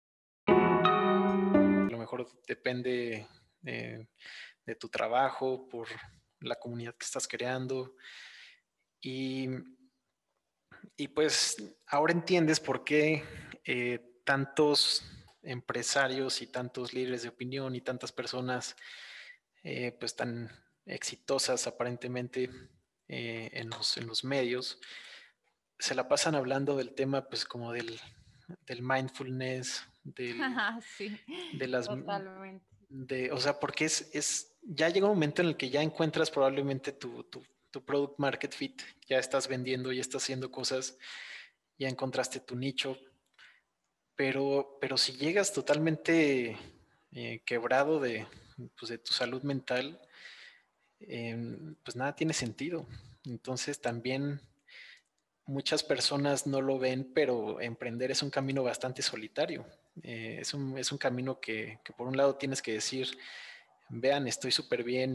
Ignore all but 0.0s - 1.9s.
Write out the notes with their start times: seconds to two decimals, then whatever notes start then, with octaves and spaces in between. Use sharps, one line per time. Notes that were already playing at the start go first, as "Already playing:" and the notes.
0.48 E3 F3 G#3 B3 F#4
0.85 G3 D#5 D#6
1.54 D4